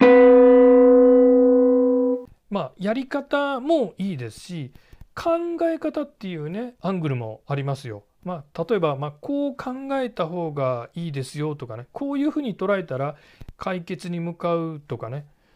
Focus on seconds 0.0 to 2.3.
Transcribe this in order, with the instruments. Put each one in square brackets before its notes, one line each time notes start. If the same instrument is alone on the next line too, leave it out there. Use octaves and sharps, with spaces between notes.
[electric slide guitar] C4 B4